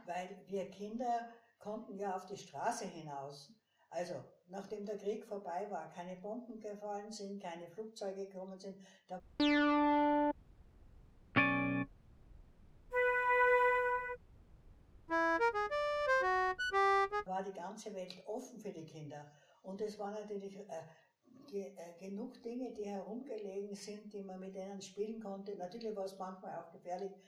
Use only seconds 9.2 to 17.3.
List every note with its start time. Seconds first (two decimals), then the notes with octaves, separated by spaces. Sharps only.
9.40 D4
11.36 B1 C#4 D5 G#5
12.92 B4
15.10 E4
15.39 A#4
15.54 G#4
15.71 D5
16.07 C5
16.22 F#4
16.59 F#6
16.73 G4
17.12 G#4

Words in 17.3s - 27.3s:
war die ganze Welt offen für die Kinder. Und es war natürlich äh, genug Dinge, die herumgelegen sind, die man mit denen spielen konnte. Natürlich war es manchmal auch gefährlich,